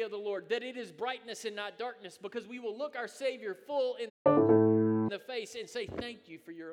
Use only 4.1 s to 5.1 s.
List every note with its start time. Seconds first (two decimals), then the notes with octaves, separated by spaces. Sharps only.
4.26 D3 D4
4.37 A2 A3
4.49 A2 A3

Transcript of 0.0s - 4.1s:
of the Lord that it is brightness and not darkness because we will look our Savior full in